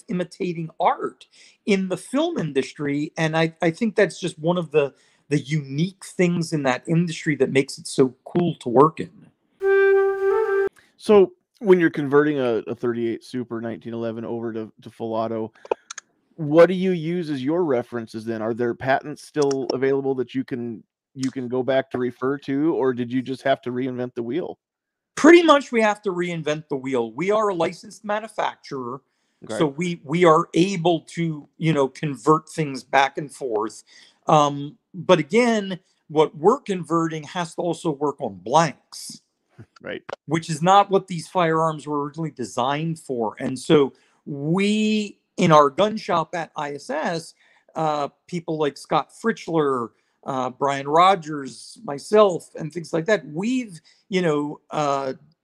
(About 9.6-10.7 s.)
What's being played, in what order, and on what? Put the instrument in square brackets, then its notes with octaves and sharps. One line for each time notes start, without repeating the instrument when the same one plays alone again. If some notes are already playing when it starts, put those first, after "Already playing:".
[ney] G4
G4
A4
A4
G4